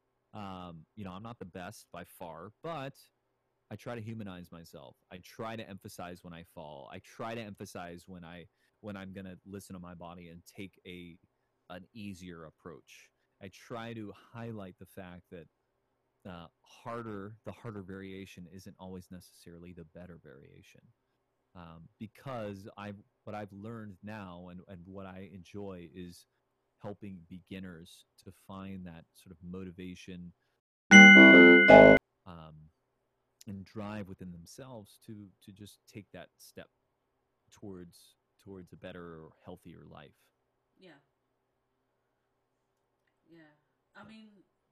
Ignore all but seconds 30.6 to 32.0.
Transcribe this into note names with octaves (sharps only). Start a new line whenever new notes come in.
D#2 G3 F#6 C7 F#7
C2
F2 G4
G#1 D#5 E5 G#5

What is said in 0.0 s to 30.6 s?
Um you know i'm not the best by far but i try to humanize myself. I try to emphasize when i fall. I try to emphasize when i when i'm going to listen to my body and take a an easier approach. I try to highlight the fact that uh, harder the harder variation isn't always necessarily the better variation. Um, because i what i've learned now and, and what i enjoy is helping beginners to find that sort of motivation